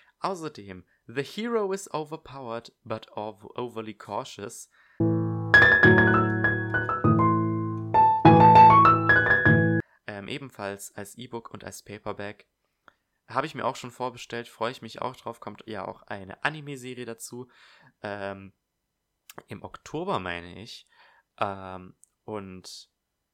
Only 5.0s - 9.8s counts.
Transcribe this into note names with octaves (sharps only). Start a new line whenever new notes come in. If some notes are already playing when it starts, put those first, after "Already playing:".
Already playing: A2 E3
G#6
A6
G#6
A2 F#3 G#6
G#6
F#6
E6
G#6
F#6
E6
A2 E3 D#6
C6
A5
A2 E3 G#5
A5
A5
C#6
E6
G#6
F#6
A6
G#6
A2 E3 G#6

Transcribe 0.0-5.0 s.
Außerdem The Hero is Overpowered but Overly Cautious,